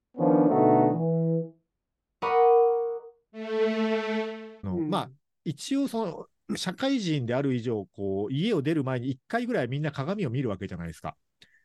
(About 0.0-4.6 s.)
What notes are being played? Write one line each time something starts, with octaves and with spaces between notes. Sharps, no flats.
D#3 F3 B3 C#4 D4
B2 D3 A3 D#4 F#4
E3
A#4 D#5 F#5 B5 C#6 D6
A3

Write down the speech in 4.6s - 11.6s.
の、うんまあ、一応その、社会人である以上、こう、家を出る前に一回ぐらいみんな鏡を見るわけじゃないですか。